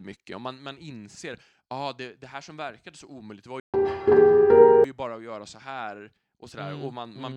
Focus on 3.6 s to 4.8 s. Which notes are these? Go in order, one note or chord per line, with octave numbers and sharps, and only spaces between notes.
G4
G#4
G4
A#4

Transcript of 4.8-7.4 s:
ju bara att göra så här och sådär Mm, och man, man mm.